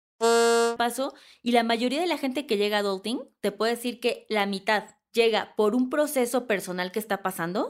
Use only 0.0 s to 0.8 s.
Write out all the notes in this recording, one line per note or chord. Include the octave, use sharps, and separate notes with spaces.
A#3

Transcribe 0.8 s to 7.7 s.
paso y la mayoría de la gente que llega a adulting te puede decir que la mitad llega por un proceso personal que está pasando.